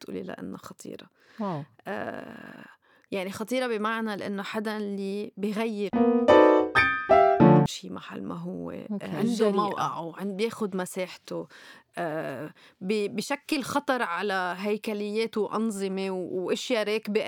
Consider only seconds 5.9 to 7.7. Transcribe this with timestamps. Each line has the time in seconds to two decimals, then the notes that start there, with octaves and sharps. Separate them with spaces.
5.93 A#3 B3
6.28 D#4 F#4 A4 B4 C5 D5
6.75 D#6 G6 A6 C#7 D7
7.09 G4 E5 F5
7.40 D3 F3 A3 C#4